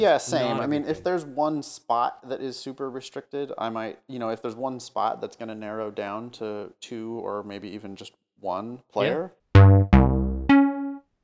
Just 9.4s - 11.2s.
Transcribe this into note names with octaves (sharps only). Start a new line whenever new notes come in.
G2
C2
C#4